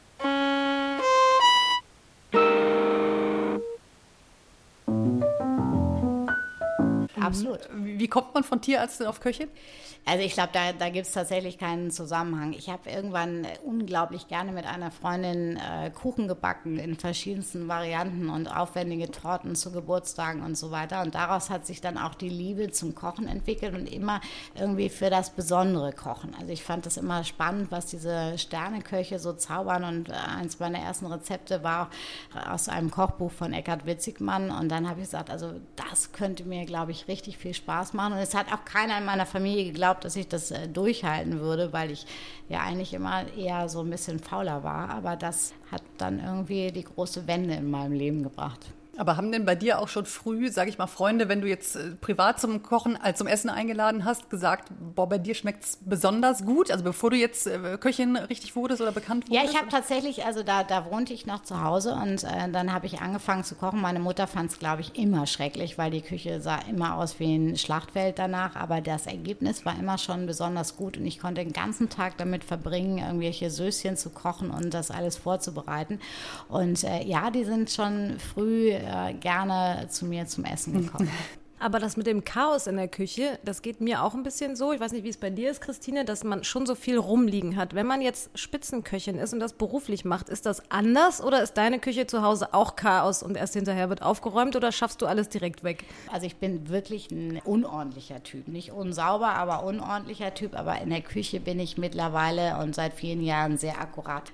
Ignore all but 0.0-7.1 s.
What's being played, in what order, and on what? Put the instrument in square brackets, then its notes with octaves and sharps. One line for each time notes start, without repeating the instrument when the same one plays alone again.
[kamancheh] C#4
C5
B5
[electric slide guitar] G#3 D#4 G4 [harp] A#4 E6
[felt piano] A2
B2
D5
C4
C2
F1
B3
F#6
E5
A1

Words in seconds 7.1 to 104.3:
Absolut. Wie kommt man von Tierärztin auf Köchin? Also ich glaube, da, da gibt es tatsächlich keinen Zusammenhang. Ich habe irgendwann unglaublich gerne mit einer Freundin äh, Kuchen gebacken in verschiedensten Varianten und aufwendige Torten zu Geburtstagen und so weiter. Und daraus hat sich dann auch die Liebe zum Kochen entwickelt und immer irgendwie für das besondere Kochen. Also ich fand das immer spannend, was diese Sterneköche so zaubern. Und äh, eins meiner ersten Rezepte war aus einem Kochbuch von Eckhard Witzigmann. Und dann habe ich gesagt, also das könnte mir, glaube ich, richtig viel Spaß machen. Und es hat auch keiner in meiner Familie geglaubt, dass ich das äh, durchhalten würde, weil ich ja eigentlich immer eher so ein bisschen fauler war. Aber das hat dann irgendwie die große Wende in meinem Leben gebracht. Aber haben denn bei dir auch schon früh, sage ich mal, Freunde, wenn du jetzt äh, privat zum Kochen, äh, zum Essen eingeladen hast, gesagt, boah, bei dir schmeckt's besonders gut? Also bevor du jetzt äh, Köchin richtig wurdest oder bekannt wurdest? Ja, ich habe tatsächlich, also da, da wohnte ich noch zu Hause und dann habe ich angefangen zu kochen. Meine Mutter fand es, glaube ich, immer schrecklich, weil die Küche sah immer aus wie ein Schlachtfeld danach. Aber das Ergebnis war immer schon besonders gut und ich konnte den ganzen Tag damit verbringen, irgendwelche Söschen zu kochen und das alles vorzubereiten. Und ja, die sind schon früh äh, gerne zu mir zum Essen gekommen. Aber das mit dem Chaos in der Küche, das geht mir auch ein bisschen so. Ich weiß nicht, wie es bei dir ist, Christine, dass man schon so viel rumliegen hat. Wenn man jetzt Spitzenköchin ist und das beruflich macht, ist das anders oder ist deine Küche zu Hause auch Chaos und erst hinterher wird aufgeräumt oder schaffst du alles direkt weg? Also ich bin wirklich ein unordentlicher Typ. Nicht unsauber, aber unordentlicher Typ. Aber in der Küche bin ich mittlerweile und seit vielen Jahren sehr akkurat.